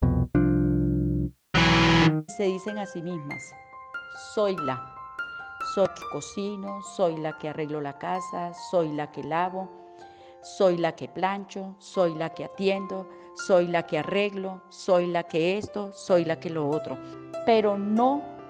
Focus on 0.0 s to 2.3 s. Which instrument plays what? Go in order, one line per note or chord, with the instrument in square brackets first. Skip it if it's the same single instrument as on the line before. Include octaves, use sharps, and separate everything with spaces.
[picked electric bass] C2 F2 B2
C2 F3 D4
[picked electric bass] B1 [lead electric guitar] E3 F#3
[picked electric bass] D#3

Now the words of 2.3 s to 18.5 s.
se dicen a sí mismas, soy la, soy la que cocino, soy la que arreglo la casa, soy la que lavo, soy la que plancho, soy la que atiendo, soy la que arreglo, soy la que esto, soy la que lo otro. Pero no